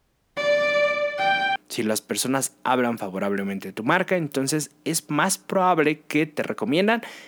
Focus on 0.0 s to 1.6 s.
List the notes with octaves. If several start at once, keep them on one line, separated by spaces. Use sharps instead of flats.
D5
G5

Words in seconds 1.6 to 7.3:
Si las personas hablan favorablemente de tu marca, entonces es más probable que te recomiendan.